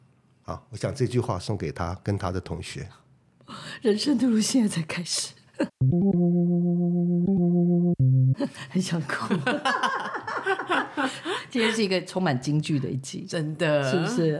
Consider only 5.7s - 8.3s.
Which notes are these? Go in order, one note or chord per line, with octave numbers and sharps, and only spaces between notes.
C3
F3
G3
F3
G3
F3
C3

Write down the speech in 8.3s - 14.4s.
很想哭。今天是一个充满京剧的一集，真的，是不是？